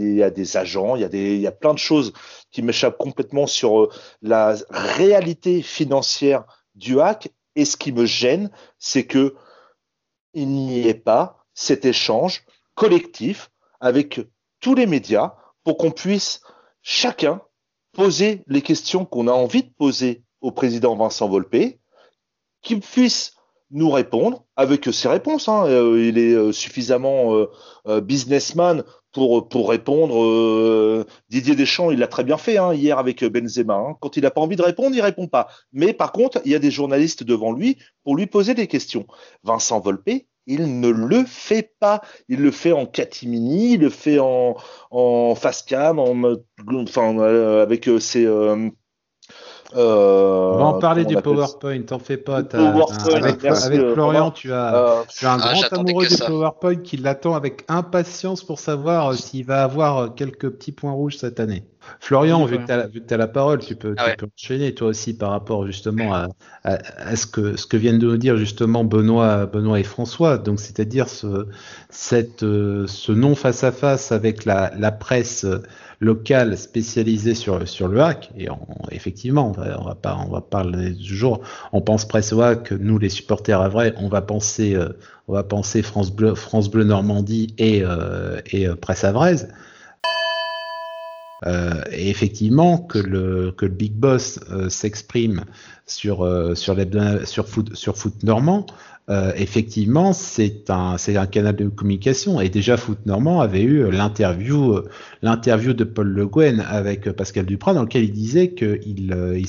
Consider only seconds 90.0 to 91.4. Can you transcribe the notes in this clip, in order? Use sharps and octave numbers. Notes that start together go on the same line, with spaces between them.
E5 B5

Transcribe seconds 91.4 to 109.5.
Et effectivement, que le, que le big boss s'exprime sur, sur, sur, foot, sur foot normand, euh, effectivement, c'est un, c'est un canal de communication. Et déjà, Foot Normand avait eu l'interview, l'interview de Paul Le Guen avec Pascal Duprat, dans lequel il disait qu'il euh, il